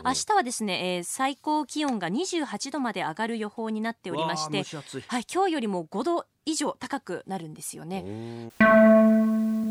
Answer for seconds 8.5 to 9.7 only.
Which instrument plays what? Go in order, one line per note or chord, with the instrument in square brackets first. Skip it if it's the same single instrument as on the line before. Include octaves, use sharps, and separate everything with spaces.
[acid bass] A3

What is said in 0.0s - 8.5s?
明日はですね、えー、最高気温が28度まで上がる予報になっておりまして はい、今日よりも5度以上高くなるんですよね。